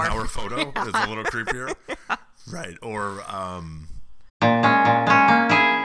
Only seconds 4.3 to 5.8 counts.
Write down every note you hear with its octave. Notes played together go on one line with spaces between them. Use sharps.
A#2
G#3 C#4
A#2
G#3 C#4
A#3
E4 G#4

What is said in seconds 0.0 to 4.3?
One hour photo is a little creepier. Right. Or um,